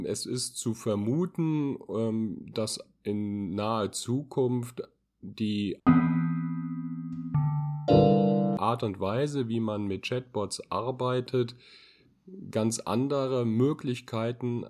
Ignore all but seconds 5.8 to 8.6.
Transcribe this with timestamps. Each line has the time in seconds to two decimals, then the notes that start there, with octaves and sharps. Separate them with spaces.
5.87 E3 B3 C4 D#6
7.34 D3
7.88 C2 D3 A#4 B4 D5 F5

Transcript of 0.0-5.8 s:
es ist zu vermuten, ähm, dass in naher Zukunft die